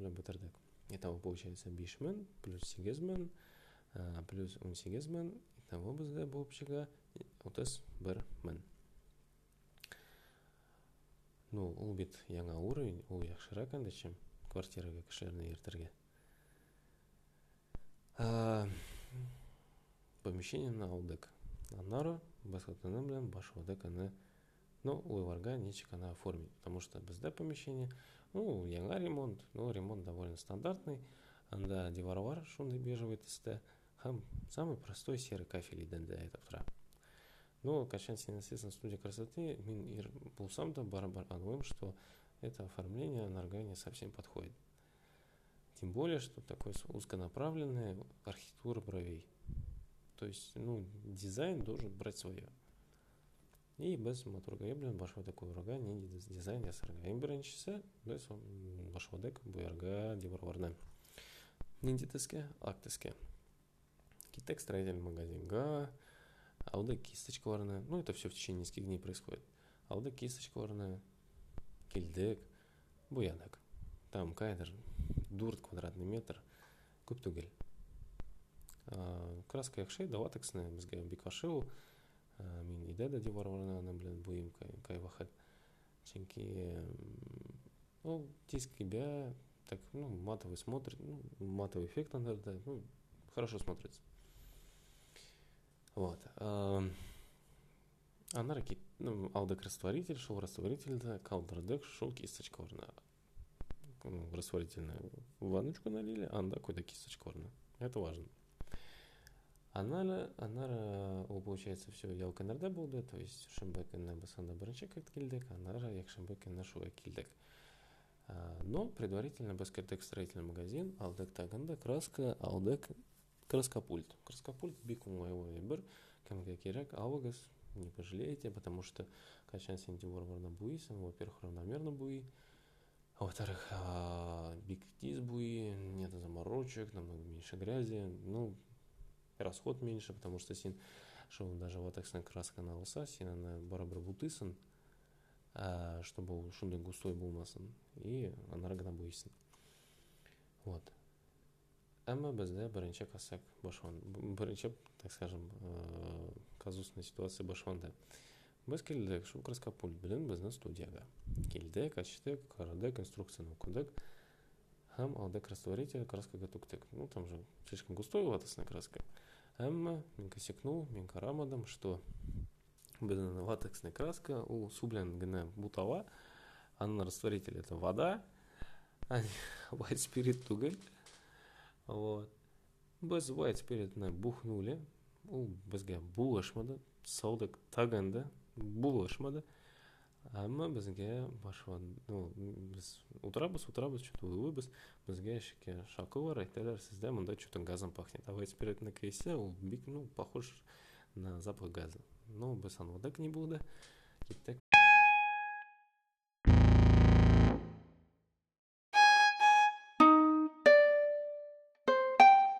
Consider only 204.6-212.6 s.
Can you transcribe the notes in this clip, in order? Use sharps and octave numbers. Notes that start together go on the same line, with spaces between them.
G#5
A1 E2
G#5
G#5
D#4
D5
C5
G5